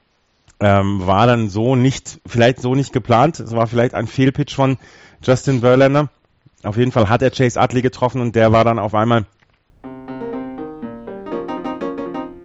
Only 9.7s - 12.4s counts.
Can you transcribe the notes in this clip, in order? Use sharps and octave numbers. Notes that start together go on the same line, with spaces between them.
C3
C3
A#3
C3 C4
D#3
A#2
G3
D#4
F3 A#3 C#4
C4 D#4
F3
C4 D#4
F3 A#3 C#4
A#3 C#4
F3
C4 D#4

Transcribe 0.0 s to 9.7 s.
ähm, war dann so nicht, vielleicht so nicht geplant. Es war vielleicht ein Fehlpitch von Justin Verlander. Auf jeden Fall hat er Chase Utley getroffen und der war dann auf einmal